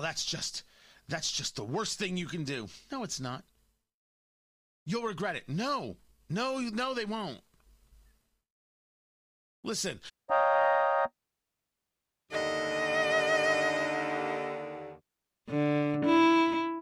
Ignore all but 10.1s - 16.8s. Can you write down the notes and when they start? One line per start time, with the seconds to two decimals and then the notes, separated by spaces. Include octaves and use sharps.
10.30 C#5 D#5 F5 G5 A#5 D#6
12.32 D#2 D3 D#5
15.50 D3
16.06 E4